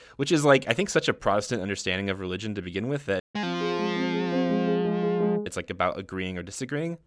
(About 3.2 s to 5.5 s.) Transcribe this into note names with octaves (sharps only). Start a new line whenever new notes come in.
G#3
F3 C4
G#4
G#3
C4
G#4
C4
G#3
G#4
G#3
G#4
G#3